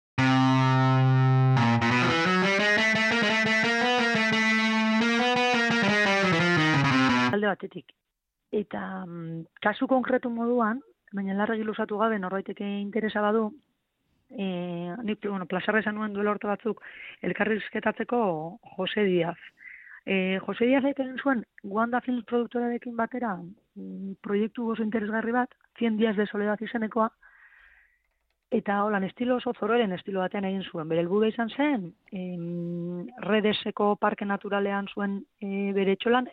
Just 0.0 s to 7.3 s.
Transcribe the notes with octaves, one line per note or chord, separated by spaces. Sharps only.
C3
A#2
A#2
B2
F3
E3
F#3
G3
G#3
A3
A3
A#3
G#3
A3
A3
A#3
B3
A#3
A3
A3
A#3
B3
B3
A#3
A#3
G3
G#3
G3
F#3
E3
F3
D#3
C#3
C#3
C3
B2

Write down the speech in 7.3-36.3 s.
alde batetik. Eta mm, kasu konkretu moduan, baina larregi lusatu gabe norbaiteke interesa badu, e, nik, bueno, plazarra esan nuen duela orta batzuk, elkarrizketatzeko Jose Diaz. E, Jose Diaz egiten zuen, Wanda Film produktorarekin batera, mm, proiektu gozo interesgarri bat, 100 diaz de soledad izenekoa, eta holan estilo oso zororen estilo batean egin zuen. Bere helburu izan zen, em, redeseko parke naturalean zuen e, bere etxolan,